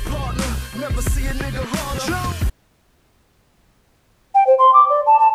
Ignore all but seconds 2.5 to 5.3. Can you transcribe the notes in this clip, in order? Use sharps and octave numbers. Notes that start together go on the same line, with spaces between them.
G5
C5
C6
D6
D5
A5
A5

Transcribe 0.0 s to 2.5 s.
partner. Never see a nigga harder.